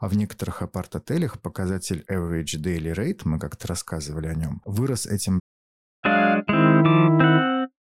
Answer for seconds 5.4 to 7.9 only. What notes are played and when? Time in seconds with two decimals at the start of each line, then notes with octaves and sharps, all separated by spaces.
6.05 F#3 G#3 D4 F5
6.49 D#3 G#3 C4 E4
6.85 F3 D6
7.20 C4 F#5